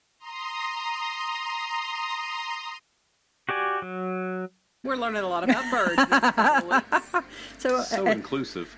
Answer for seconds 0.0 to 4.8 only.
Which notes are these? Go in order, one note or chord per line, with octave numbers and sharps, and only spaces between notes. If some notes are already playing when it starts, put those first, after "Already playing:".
A#5 C6 D#6
F#4 G4 D5 G#5
F#3